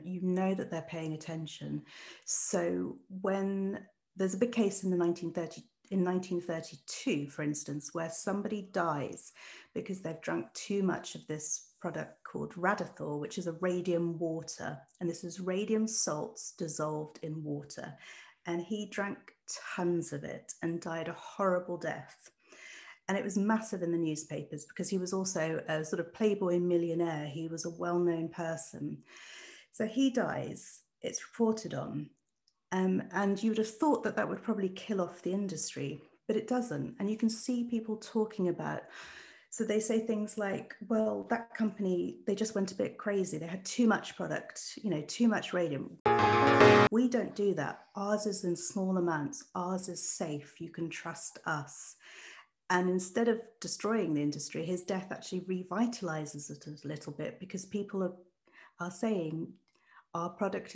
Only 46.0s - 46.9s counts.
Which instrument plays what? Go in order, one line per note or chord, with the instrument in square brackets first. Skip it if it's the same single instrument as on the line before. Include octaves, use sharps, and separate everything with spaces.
[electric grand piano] A#2 [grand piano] G#4
[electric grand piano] G#2 [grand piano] G#4
[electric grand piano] A#2
[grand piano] C#4
[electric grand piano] A#2
[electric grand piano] G#2 B2 [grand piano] G#3